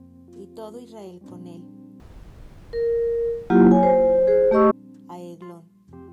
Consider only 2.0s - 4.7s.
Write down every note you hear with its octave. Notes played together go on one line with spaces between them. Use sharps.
A#4
F#3 A#3 E4 F4 G4
C#5 G#5
C5
G#4 C5
A3 G4 D#5 C#6 E6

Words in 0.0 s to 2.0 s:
y todo Israel con él